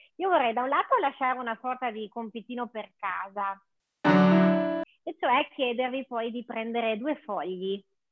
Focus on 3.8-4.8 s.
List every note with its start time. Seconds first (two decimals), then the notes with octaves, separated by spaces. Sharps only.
4.04 F#2 D3 F#3 D4
4.31 E4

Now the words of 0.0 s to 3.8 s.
io vorrei da un lato lasciare una sorta di compitino per casa,